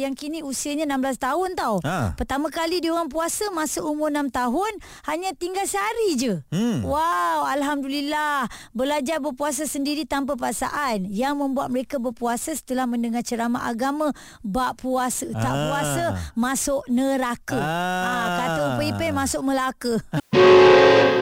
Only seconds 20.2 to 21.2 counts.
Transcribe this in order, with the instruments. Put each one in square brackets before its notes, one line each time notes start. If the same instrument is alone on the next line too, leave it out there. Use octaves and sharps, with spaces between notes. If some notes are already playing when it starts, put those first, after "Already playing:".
[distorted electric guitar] C#4 A4 [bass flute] F#4 [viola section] G#4 C5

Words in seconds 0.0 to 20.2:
yang kini usianya 16 tahun tau. Ha. Pertama kali dia orang puasa masa umur 6 tahun hanya tinggal sehari je. Hmm. Wow, alhamdulillah. Belajar berpuasa sendiri tanpa paksaan yang membuat mereka berpuasa setelah mendengar ceramah agama bab puasa. Tak Ah. puasa masuk neraka. Ah. Ah, kata Upin Ipin masuk Melaka.